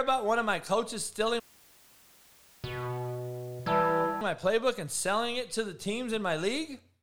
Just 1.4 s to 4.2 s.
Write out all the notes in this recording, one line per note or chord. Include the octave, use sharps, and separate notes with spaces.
B2
E3 G3 A5 E6 G#6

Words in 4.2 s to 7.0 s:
my playbook and selling it to the teams in my league?